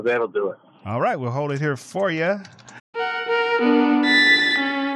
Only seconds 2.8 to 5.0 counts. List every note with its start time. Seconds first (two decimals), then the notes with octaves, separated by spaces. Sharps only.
2.95 A#4 F#5
3.28 A#4
3.61 B3 D4
4.05 A6 B6
4.58 C#4